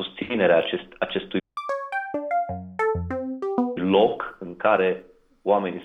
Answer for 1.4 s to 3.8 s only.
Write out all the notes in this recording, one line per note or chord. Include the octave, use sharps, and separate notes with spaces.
D6
C#5
G5
D4
F5
F#2
A4
F2
C4
G4
B3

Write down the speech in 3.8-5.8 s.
loc în care oamenii